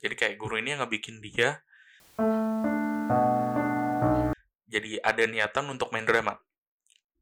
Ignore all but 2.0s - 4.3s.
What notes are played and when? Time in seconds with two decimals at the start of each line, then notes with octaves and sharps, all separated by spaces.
2.19 A3
2.64 D4
3.10 B2
3.56 D4
4.02 B1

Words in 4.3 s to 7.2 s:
jadi ada niatan untuk main drama.